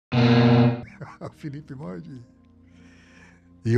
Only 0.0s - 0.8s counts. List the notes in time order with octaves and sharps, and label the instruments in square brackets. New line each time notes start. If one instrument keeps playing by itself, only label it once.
[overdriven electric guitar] B2 A#3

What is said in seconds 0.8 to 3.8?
Felipe Morde. E